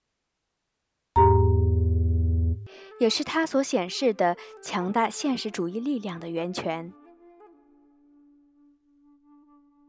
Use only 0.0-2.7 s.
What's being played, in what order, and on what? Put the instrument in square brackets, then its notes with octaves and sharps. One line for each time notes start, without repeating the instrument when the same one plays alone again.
[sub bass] E2 [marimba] G#2 G4 A#5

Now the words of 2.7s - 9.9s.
也是它所显示的强大现实主义力量的源泉。